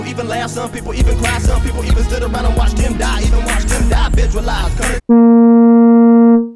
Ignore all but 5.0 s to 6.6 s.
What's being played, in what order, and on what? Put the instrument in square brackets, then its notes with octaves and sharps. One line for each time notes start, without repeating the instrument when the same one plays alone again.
[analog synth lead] A#3